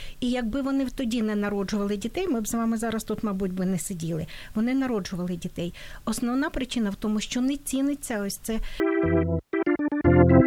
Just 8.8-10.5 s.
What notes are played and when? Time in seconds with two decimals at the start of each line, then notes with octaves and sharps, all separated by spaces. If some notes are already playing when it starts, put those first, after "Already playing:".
Already playing: E4 G4
9.03 F2 E3
9.53 E4 G4
9.66 D4 F4
9.79 D4
9.92 D4
10.04 F2 C3 F3 D4 F4
10.29 C4 E4